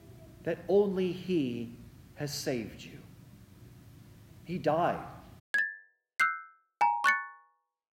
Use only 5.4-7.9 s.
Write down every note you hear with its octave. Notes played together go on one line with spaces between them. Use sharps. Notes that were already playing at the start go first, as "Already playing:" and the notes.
G#6 A6
E6 F#6 G6 C7
G#5 A#5
C#6 F#6 A6 C#7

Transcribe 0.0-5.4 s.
that only He has saved you. He died